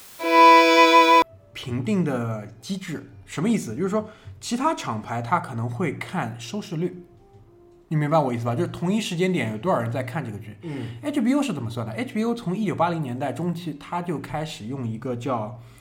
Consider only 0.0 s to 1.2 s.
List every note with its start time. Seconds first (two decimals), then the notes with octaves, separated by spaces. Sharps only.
0.24 E4 B4